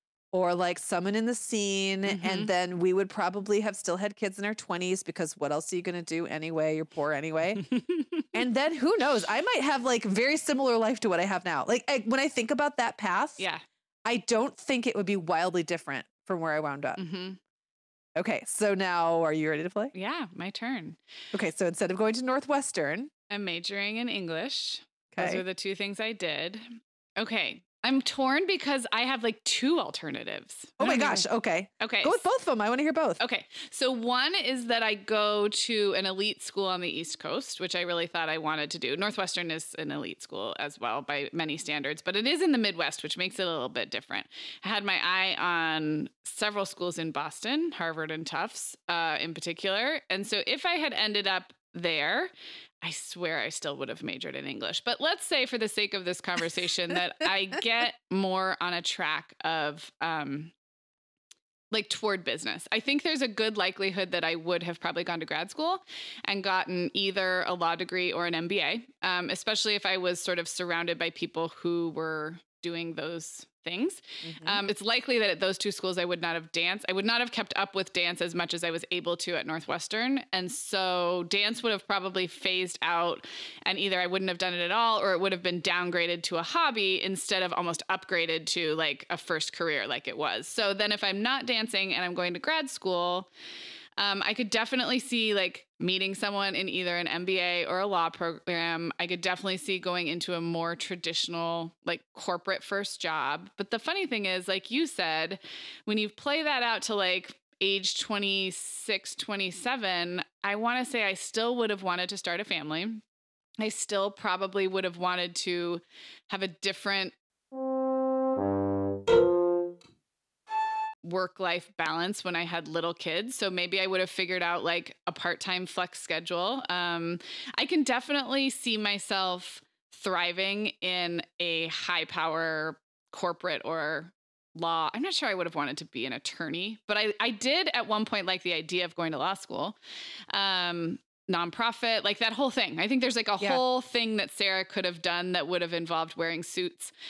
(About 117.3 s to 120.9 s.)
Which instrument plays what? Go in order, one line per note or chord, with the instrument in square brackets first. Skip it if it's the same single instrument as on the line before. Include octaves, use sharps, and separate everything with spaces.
[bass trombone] C4
G2
[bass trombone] F3 [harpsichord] A#4 B4
[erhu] A5